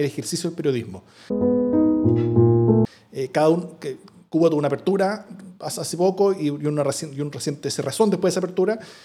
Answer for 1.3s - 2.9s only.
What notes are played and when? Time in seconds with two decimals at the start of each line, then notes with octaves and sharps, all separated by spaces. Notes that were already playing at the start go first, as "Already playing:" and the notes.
Already playing: G#3 B3
1.41 B3
1.73 D#4
2.04 A#2
2.36 A#2
2.68 A3